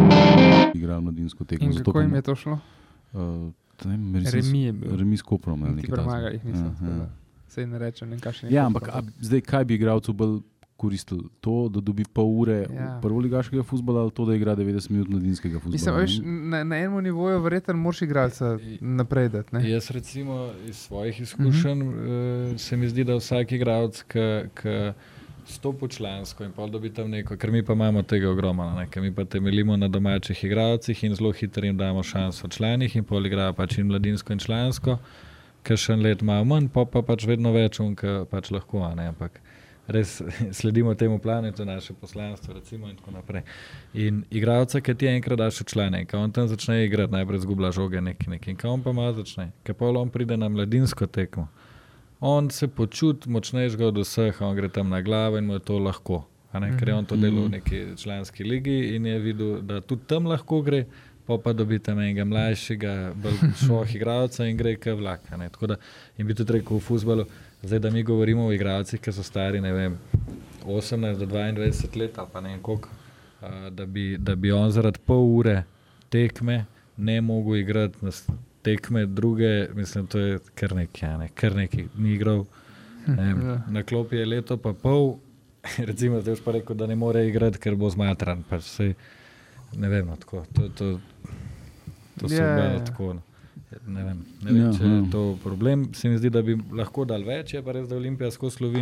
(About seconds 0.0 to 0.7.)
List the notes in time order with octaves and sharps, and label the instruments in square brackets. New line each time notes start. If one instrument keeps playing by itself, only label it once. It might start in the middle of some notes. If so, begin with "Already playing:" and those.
Already playing: [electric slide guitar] F2 D#3 G3
D4
C4
D#4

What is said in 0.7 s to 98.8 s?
igrali mladinsko tekmo. In Zato kako jim je to šlo? Uh, Remi je bil. Remi s Koprom. ali Ti nekaj premagali, jih mislim. Da Sej ne rečem, ne kašem. Ja, ampak a, zdaj kaj bi igralcu bolj koristil? To, da dobi pol ure Ja. prvoligaškega futbola ali to, da igra 90 minut mladinskega Mislim, futbola? veš, na, na enem nivoju verjetno moraš igralca naprej dati. ne. Jaz, recimo, iz svojih izkušenj uh -huh. se mi zdi, da vsak igralec, ki stopi člansko in pa dobi tam neko, ker mi pa imamo tega ogromno, ne, ker mi pa temeljimo na domačih igralcih in zelo hitro jim damo šanso članih in pol igrajo pač in mladinsko in člansko, ker še en let malo manj, pa pa pač vedno več, ki pač lahko, a ne, ampak. Res sledimo temu je naše poslanstvo, recimo, in tako naprej. In igralca, ki ti enkrat daš v člane, ki on tam začne igrati, najprej zgublja žoge, nekaj, nekaj, in ko on pa malo začne, ker pa on pride na mladinsko tekmo, on se počuti močnejšega od vseh, on gre tam na glavo in mu je to lahko. Ne, ker je on to delal v neki članski ligi in je videl, da tudi tam lahko gre, pa pa dobi tam enega mlajšega, bolj šoh igralca in gre k vlak. a ne. Tako da in bi tudi rekel v futbalu, zdaj da mi govorimo o igralcih, ki so stari, ne vem, 18 do 22 let ali pa ne vem koliko, da bi, da bi on zaradi pol ure tekme ne mogel igrati na tekme druge, mislim, to je kar nekaj, ne, kar nekaj, ni igral. Ne, Ja. na klopi je leto pa pol, recimo, zdaj boš pa rekel, da ne more igrati, ker bo zmatran. Pač sej, ne vem, no, tako, to, to, to se obaja ja. tako. No. Ne vem, ne vem Ja, če je ja. to problem. Se mi zdi, da bi lahko dal več, je pa res, da Olimpija skozi slovi